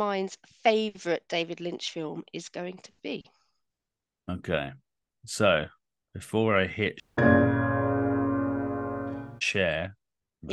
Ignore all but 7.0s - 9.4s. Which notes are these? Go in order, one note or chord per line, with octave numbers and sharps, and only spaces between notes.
G1 A#2 C#3 D5 G#6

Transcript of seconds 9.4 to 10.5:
share, I